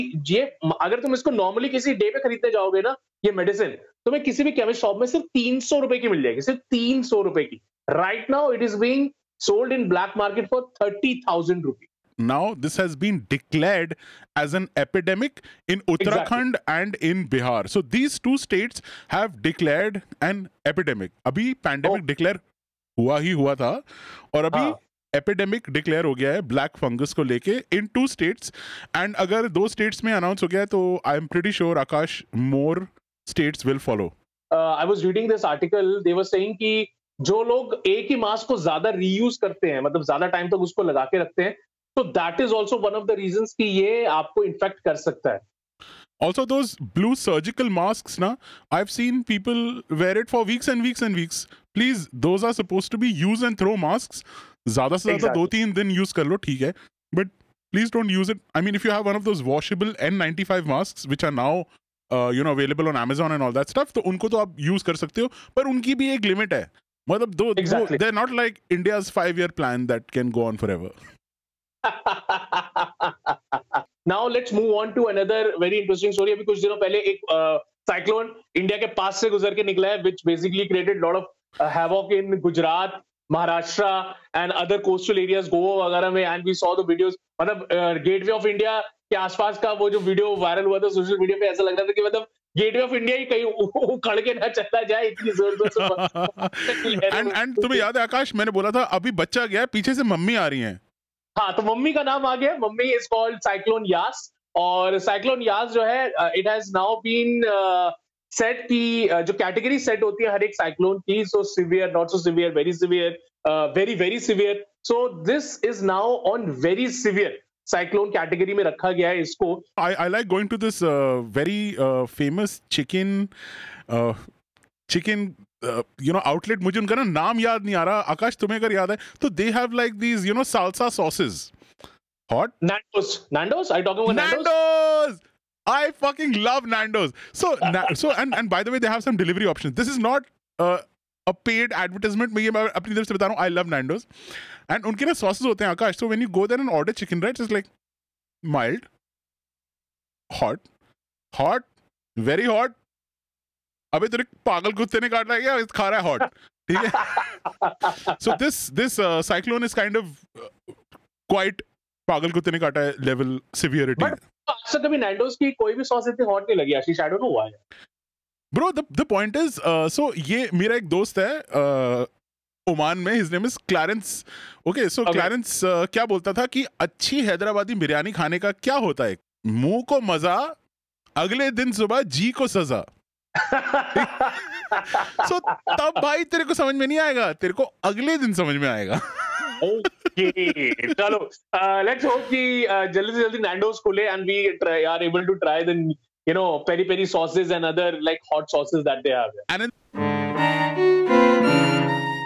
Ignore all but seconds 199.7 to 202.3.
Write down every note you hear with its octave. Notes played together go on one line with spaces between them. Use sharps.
G#2 D3
D#3 D4 A#5
F#4
A#3 C4 F4 B4 C5
C#3 E3 D4 F6
A#5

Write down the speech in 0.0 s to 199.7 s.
ये अगर तुम इसको नॉर्मली किसी डे पे खरीदने जाओगे ना ये मेडिसिन तुम्हें किसी भी केमिस्ट शॉप में सिर्फ़ तीन सौ रुपए की मिल जाएगी सिर्फ़ तीन सौ रुपए की। Right now it is being sold in black market for 30,000 rupees. now this has been declared as an epidemic in Uttarakhand exactly. and in Bihar. So these two states have declared an epidemic. अभी pandemic oh. declare हुआ ही हुआ था और अभी epidemic declare हो गया है ब्लैक फंगस को लेके इन टू स्टेट्स एंड अगर दो स्टेट्स में अनाउंस हो गया है तो I am pretty sure Akash more states will follow I was reading this article they were saying कि जो लोग एक ही मास्क को ज़्यादा रीयूज करते हैं मतलब ज़्यादा टाइम तक तो उसको लगा के रखते हैं तो that is also one of the reason कि ये आपको इन्फेक्ट कर सकता है। Also, those blue surgical masks, na, I've seen people wear it for weeks and weeks and weeks. Please, those are supposed to be use and throw masks. ज़्यादा से ज़्यादा दो तीन दिन यूज़ कर लो ठीक है but please don't use it I mean if you have one of those washable N95 masks which are now you know available on Amazon and all that stuff तो उनको तो आप यूज़ कर सकते हो पर उनकी भी एक लिमिट है। मतलब दो they are not like India's five year plan that can go on forever now let's move on to another very interesting story. अभी कुछ दिनों पहले एक साइक्लोन uh, इंडिया के पास से गुजर के निकला है which basically created lot of havoc in Gujarat Maharashtra and other coastal areas Goa वगैरह में। And we saw the videos मतलब गेटवे ऑफ़ इंडिया के आसपास का वो जो वीडियो वायरल हुआ था सोशल मीडिया पे ऐसा लग रहा था कि मतलब गेटवे ऑफ़ इंडिया ही कहीं उखड़ के ना चला जाए इतनी ज़ोर ज़ोर से एंड एंड तुम्हें याद है आकाश मैंने बोला था अभी बच्चा गया पीछे से मम्मी आ रही हैं। हाँ तो मम्मी का नाम आ गया। मम्मी इज़ कॉल्ड साइक्लोन यास और साइक्लोन यास जो है it has now been set की जो कैटेगरी सेट होती है हर एक साइक्लोन की so severe not so severe very severe very very severe so this is now on very severe cyclone category में रखा गया है इसको I I like going to this very famous chicken chicken you know outlet मुझे उनका ना नाम याद नहीं आ रहा आकाश तुम्हें अगर याद है तो they have like these you know salsa sauces hot Nando's. Nando's? Are you talking about Nando's? Nando's? I fucking love Nando's. So, na- so and and by the way, they have some delivery options. This is not uh, a paid advertisement. मैं ये मैं अपनी तरफ़ से बता रहा हूँ. I love Nando's. And उनके ना sauces होते हैं आकाश. So when you go there and order chicken, right, it's like mild, hot, hot, very hot, अबे तेरे पागल कुत्ते ने काट लिया क्या खा रहा है हॉट ठीक है so this this cyclone is kind of quite पागल कुत्ते ने काटा है लेवल सिवियरिटी आज तक कभी नैंडोस की कोई भी सॉस इतनी हॉट नहीं लगी Ashish I don't know why bro the point is so ये मेरा एक दोस्त है uh, ओमान में his name is Clarence okay so Clarence क्या बोलता था कि अच्छी हैदराबादी बिरयानी खाने का क्या होता है? मुँह को मज़ा अगले दिन सुबह जी को सजा। सो so, तब भाई तेरे को समझ में नहीं आएगा तेरे को अगले दिन समझ में आएगा। चलो लेट्स होप कि जल्दी से जल्दी नैंडोस खुले and we are able to try the you know peri peri sauces and other like hot sauces that they have and in